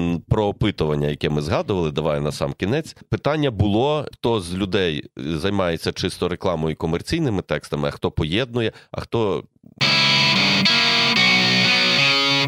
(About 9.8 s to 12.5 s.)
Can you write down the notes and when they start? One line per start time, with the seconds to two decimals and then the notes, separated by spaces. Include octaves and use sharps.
9.81 C#2 E4
10.36 G2 C#3
10.66 A#3 E4
11.17 B1 F#4
11.64 F#3 B3
11.97 C#3